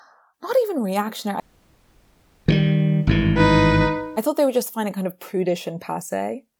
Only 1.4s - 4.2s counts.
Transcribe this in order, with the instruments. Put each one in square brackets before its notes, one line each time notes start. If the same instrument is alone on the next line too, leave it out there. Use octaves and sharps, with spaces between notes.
[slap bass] D#3 E3 G3
G#1 G2 E3
[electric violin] D#4 B4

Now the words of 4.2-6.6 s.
I thought they would just find it kind of prudish and passe.